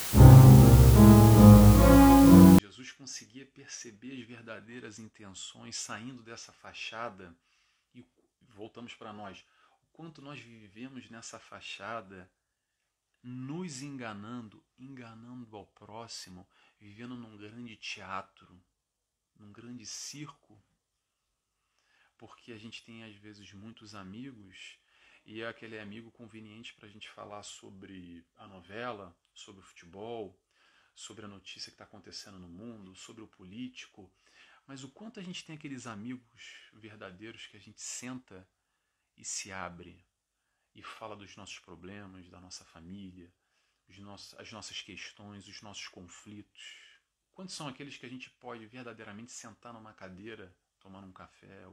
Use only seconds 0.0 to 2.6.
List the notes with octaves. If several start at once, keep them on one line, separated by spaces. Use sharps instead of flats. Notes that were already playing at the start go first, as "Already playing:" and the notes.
G#1 C#2 G#2 C3
C2 A#2
A2 G#3
A#1 G#2
F3 C#4
F#2 E3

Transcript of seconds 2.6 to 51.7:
Jesus conseguia perceber as verdadeiras intenções saindo dessa fachada e voltamos para nós. O quanto nós vivemos nessa fachada nos enganando, enganando ao próximo, vivendo num grande teatro, num grande circo, porque a gente tem às vezes muitos amigos e é aquele amigo conveniente para a gente falar sobre a novela, sobre o futebol, sobre a notícia que está acontecendo no mundo, sobre o político, mas o quanto a gente tem aqueles amigos verdadeiros que a gente senta e se abre, e fala dos nossos problemas, da nossa família, nossos, as nossas questões, os nossos conflitos. Quantos são aqueles que a gente pode verdadeiramente sentar numa cadeira, tomar um café, o